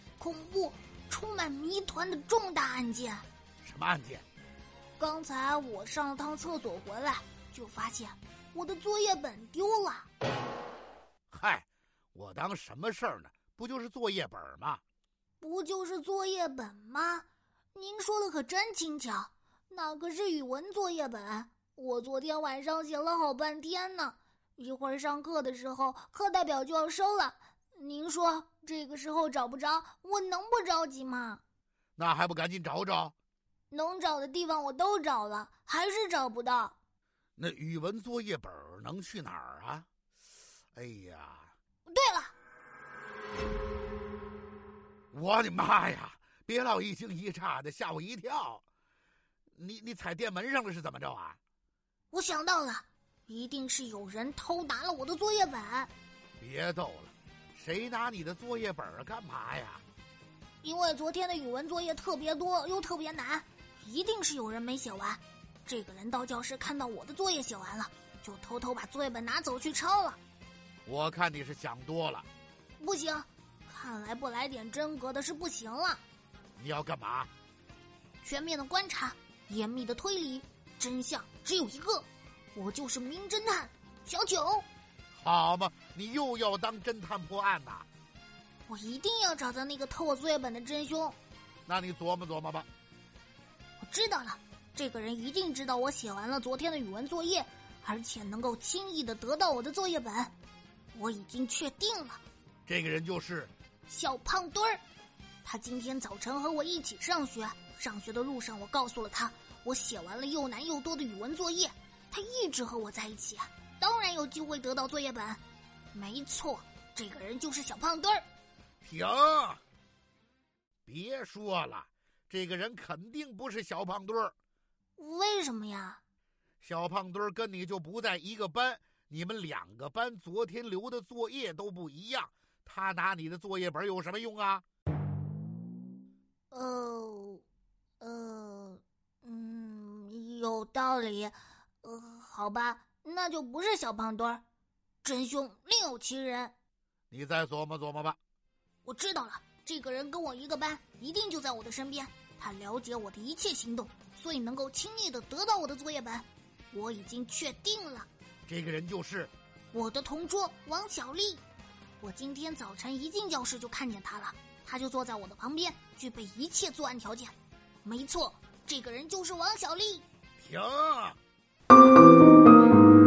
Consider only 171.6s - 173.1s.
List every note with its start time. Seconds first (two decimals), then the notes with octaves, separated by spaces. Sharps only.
171.70 C4 D6
171.96 E3 D6
172.20 D#4
172.45 A#3 D#6
172.71 G#2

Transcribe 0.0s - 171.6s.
恐怖、充满谜团的重大案件。什么案件？刚才我上了趟厕所回来，就发现我的作业本丢了。嗨，我当什么事儿呢？不就是作业本吗？不就是作业本吗？您说的可真轻巧，那可是语文作业本。我昨天晚上写了好半天呢，一会儿上课的时候，课代表就要收了。您说这个时候找不着，我能不着急吗？那还不赶紧找找？能找的地方我都找了，还是找不到。那语文作业本能去哪儿啊？哎呀，对了，我的妈呀！别老一惊一乍的，吓我一跳。你你踩电门上了是怎么着啊？我想到了，一定是有人偷拿了我的作业本。别逗了，谁拿你的作业本儿干嘛呀？因为昨天的语文作业特别多又特别难，一定是有人没写完。这个人到教室看到我的作业写完了，就偷偷把作业本拿走去抄了。我看你是想多了。不行，看来不来点真格的是不行了。你要干嘛？全面的观察，严密的推理，真相只有一个，我就是名侦探小九。好嘛，你又要当侦探破案呐？我一定要找到那个偷我作业本的真凶。那你琢磨琢磨吧。我知道了，这个人一定知道我写完了昨天的语文作业，而且能够轻易的得到我的作业本。我已经确定了，这个人就是小胖墩儿。他今天早晨和我一起上学，上学的路上我告诉了他，我写完了又难又多的语文作业。他一直和我在一起，当然有机会得到作业本。没错，这个人就是小胖墩儿。停！别说了，这个人肯定不是小胖墩儿。为什么呀？小胖墩儿跟你就不在一个班，你们两个班昨天留的作业都不一样，他拿你的作业本有什么用啊？呃，呃，嗯，有道理。呃，好吧，那就不是小胖墩儿，真凶另有其人。你再琢磨琢磨吧。我知道了，这个人跟我一个班，一定就在我的身边。他了解我的一切行动，所以能够轻易的得到我的作业本。我已经确定了，这个人就是我的同桌王小丽。我今天早晨一进教室就看见他了，他就坐在我的旁边，具备一切作案条件。没错，这个人就是王小丽。停！